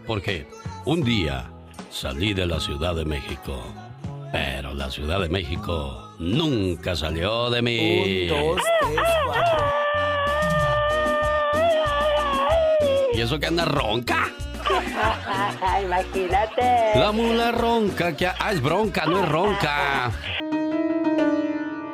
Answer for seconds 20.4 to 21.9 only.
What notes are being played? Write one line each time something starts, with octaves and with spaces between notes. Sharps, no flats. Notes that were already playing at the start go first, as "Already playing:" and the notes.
Already playing: D#4
D#4
E4
E4
D#4
D4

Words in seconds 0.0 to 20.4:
Porque un día salí de la Ciudad de México. Pero la Ciudad de México nunca salió de mí. Un, dos, tres, cuatro. ¿Y eso que anda ronca? Imagínate. La mula ronca, que... Ah, es bronca, no es ronca.